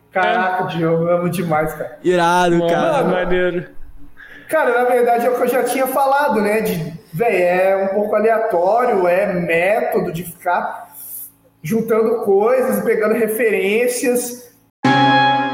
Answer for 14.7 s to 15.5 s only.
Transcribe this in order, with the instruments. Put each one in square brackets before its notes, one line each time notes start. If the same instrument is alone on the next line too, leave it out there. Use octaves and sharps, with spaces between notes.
[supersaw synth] C3 C4 C#4 [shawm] G#5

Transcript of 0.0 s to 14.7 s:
Caraca, é. Diogo, amo demais, cara. Irado, mano, cara. Maneiro. Cara, na verdade é o que eu já tinha falado, né? De, véi, é um pouco aleatório, é método de ficar juntando coisas, pegando referências